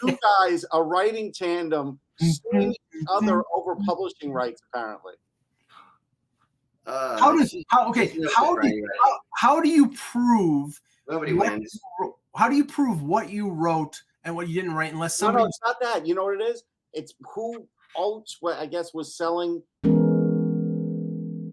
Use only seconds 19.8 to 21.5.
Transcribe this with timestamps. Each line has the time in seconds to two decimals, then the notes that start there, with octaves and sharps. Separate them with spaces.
19.84 E3 G#3 B3 C#4 A#4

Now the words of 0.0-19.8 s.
two guys, a writing tandem, suing each other over publishing rights? Apparently, Uh, how does how okay this how not do right. how, how do you prove nobody wins? you- how do you prove what you wrote and what you didn't write unless no, no, it's not that. You know what it is? It's who Oates, what I guess, was selling